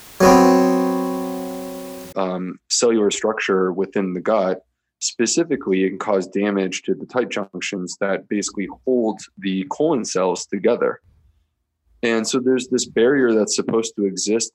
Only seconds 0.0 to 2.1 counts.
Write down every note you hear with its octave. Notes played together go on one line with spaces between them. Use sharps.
F#3 B3 C4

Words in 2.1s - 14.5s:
um, cellular structure within the gut specifically it can cause damage to the tight junctions that basically hold the colon cells together and so there's this barrier that's supposed to exist